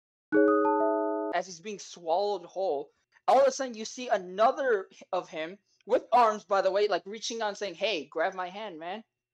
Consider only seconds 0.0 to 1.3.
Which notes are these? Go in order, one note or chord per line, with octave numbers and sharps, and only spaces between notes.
D#4 G#4 C#5 F#6
D#6
A5
E5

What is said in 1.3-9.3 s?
as he's being swallowed whole. All of a sudden, you see another of him with arms, by the way, like reaching out and saying, Hey, grab my hand, man.